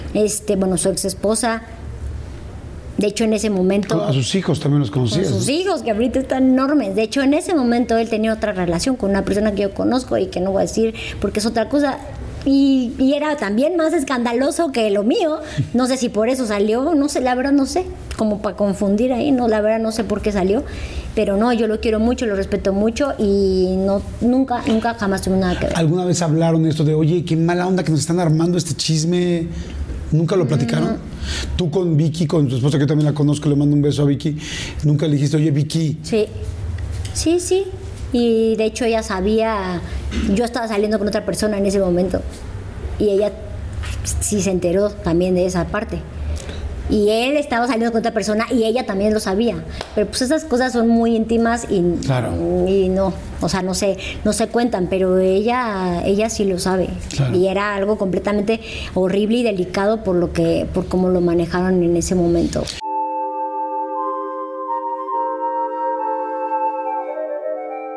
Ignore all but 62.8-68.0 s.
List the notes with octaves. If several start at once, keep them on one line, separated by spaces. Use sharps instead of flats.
D#4 G4 C5 A5
C6
A#5
A#5
C6
D#4 F#4 A4 C5 A#5
A#5
A#5
A5
G5
F#5
D5
D#5
D5
D#4 A4 C5 D#5
F#5
G5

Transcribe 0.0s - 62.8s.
este, bueno, su ex esposa. De hecho, en ese momento. A sus hijos también los conocía. A sus hijos, que ahorita están enormes. De hecho, en ese momento él tenía otra relación con una persona que yo conozco y que no voy a decir porque es otra cosa. Y, y, era también más escandaloso que lo mío. No sé si por eso salió, no sé, la verdad no sé, como para confundir ahí, no, la verdad no sé por qué salió, pero no, yo lo quiero mucho, lo respeto mucho y no, nunca, nunca jamás tuve nada que ver. ¿Alguna vez hablaron esto de, oye, qué mala onda que nos están armando este chisme? ¿Nunca lo platicaron? Mm. Tú con Vicky, con tu esposa que también la conozco, le mando un beso a Vicky, nunca le dijiste, oye, Vicky. Sí, sí, sí. Y de hecho ella sabía, yo estaba saliendo con otra persona en ese momento y ella sí se enteró también de esa parte. Y él estaba saliendo con otra persona y ella también lo sabía. Pero pues esas cosas son muy íntimas y, claro. y no, o sea, no se, no se cuentan, pero ella, ella sí lo sabe. Claro. Y era algo completamente horrible y delicado por lo que, por cómo lo manejaron en ese momento.